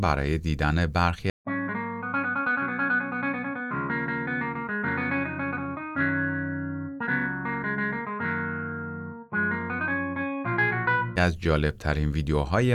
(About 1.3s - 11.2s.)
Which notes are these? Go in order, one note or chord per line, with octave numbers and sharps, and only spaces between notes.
G#2 F#3 C#4
G#3
A#3
B3
C#4
B3
C#4
B3
B1 B2 F#3 C#4
B3
C#4
B3
C#4
B3
C#4
B3
C#4
B3
D#2 C#3 F3 G#3
A#3
A#3
B3
A#3
A#3
G#3
F2 C#3 F#3 A#3
B3
C#4
D#4
C#4
B3
C#4
D#4
F#2 D#3 F#3 C#4
A#3
C#2 C#3 F#3 B3
A#3
G#3
G#3
A#3
G#3
F#2 D#3 F#3 A#3
F#2 F3 G#3
A#3
B3
D#4
C#4
C#4
B1 A#2 F3 F4
G#4
F#4
B4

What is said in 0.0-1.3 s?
برای دیدن برخی